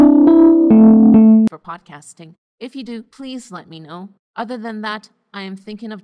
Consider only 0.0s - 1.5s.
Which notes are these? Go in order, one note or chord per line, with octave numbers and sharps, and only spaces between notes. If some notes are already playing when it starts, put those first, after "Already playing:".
Already playing: C4 D4 E4
E4
A3
A3